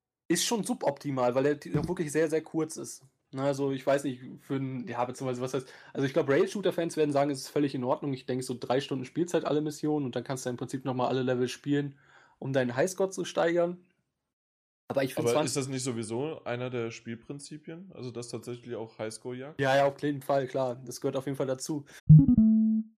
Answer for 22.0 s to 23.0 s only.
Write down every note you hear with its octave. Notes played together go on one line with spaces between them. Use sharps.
D#3
C#4
B3
A3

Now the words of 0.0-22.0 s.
Ist schon suboptimal, weil der Titel wirklich sehr, sehr kurz ist. Also ich weiß nicht, für ein, ja, beziehungsweise was heißt, also ich glaube, Rail-Shooter-Fans werden sagen, es ist völlig in Ordnung. Ich denke, so drei Stunden Spielzeit alle Missionen und dann kannst du im Prinzip nochmal alle Level spielen, um deinen Highscore zu steigern. Aber ich finde Aber ist das nicht sowieso einer der Spielprinzipien? Also das tatsächlich auch Highscore jagt? Ja, ja, auf jeden Fall, klar. Das gehört auf jeden Fall dazu.